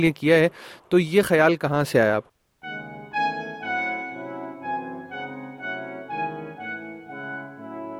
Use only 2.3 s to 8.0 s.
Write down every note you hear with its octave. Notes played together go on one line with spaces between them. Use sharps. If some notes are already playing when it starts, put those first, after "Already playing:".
D#2 C#3 G#3 F#5
E2 D#3 A3 C#4 G#5
A2 F#3 C4 E4 F#5
C3 F#3 C#4 E4
F#2 E3 C4 G#5
C#3 G#3 C4 D#4 F#5
C3 F#3 A3 C#4 E4 F#5
E2 D#3 G#3 C#4 E4 G#5
A2 E3 A3 F#5
C#3 G#3 C#4 E4 F#5
A2 F#3 C#4 E4